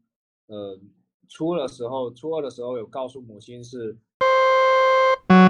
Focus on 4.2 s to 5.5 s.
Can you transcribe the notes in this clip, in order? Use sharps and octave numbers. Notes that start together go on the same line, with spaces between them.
C5
F#3